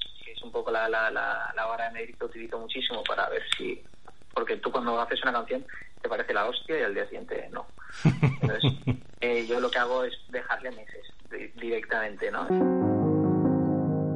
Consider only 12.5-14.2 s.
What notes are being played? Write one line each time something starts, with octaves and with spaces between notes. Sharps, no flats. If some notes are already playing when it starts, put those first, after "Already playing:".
Already playing: F#3 F#4
C4
G#2
D#3
F#3
C4
G#2
D#3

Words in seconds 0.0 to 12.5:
que es un poco la, la, la, la vara de medir que utilizo muchísimo para ver si... Porque tú cuando haces una canción te parece la hostia y al día siguiente no. Entonces, eh, yo lo que hago es dejarle meses directamente, ¿no?